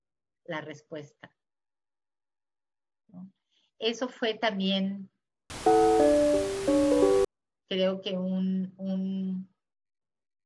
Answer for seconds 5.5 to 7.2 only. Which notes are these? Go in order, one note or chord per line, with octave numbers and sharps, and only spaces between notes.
E4 A4 F#5
D4 D5
G4
D4 C#5
B4
G4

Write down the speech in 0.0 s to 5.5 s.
la respuesta. Eso fue también,